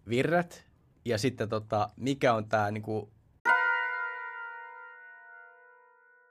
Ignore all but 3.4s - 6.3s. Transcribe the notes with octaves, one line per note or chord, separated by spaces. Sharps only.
A#4 B4 F5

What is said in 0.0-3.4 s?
virret, ja sitten tota, mikä on tämä niinku,